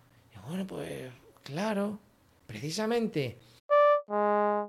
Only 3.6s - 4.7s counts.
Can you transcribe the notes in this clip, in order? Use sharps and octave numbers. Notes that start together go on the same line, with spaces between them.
D5
G#3